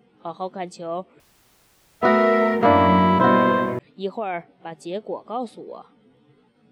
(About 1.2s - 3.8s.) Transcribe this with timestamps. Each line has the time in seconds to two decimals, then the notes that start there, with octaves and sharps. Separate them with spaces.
2.03 A3 B3 F#4 A#4 E5
2.63 F#2 A2 F#3 A#3 D4 E4
3.20 G2 B2 E4 F#4 C5